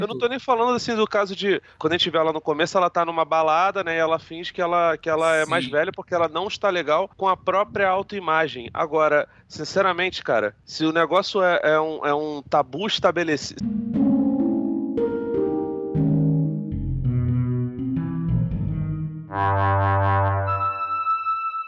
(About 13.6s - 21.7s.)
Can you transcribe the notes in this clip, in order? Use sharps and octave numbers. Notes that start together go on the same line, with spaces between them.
G#3 A#3
G#3 A3 C4 C#4
E4
A#4
D#4 G4
D#3 G#3 C#4
F1
B2
B2
C4
E3
A#1
G1
D#3
G2
E6